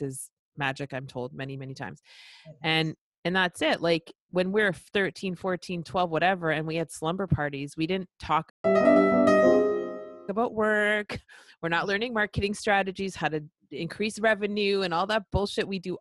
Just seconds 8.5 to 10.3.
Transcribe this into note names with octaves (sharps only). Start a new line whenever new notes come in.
G3 E5
D#5
B3 D4 E5
G3 E5
B3 D4
G3 D#5
C4 F4 G#4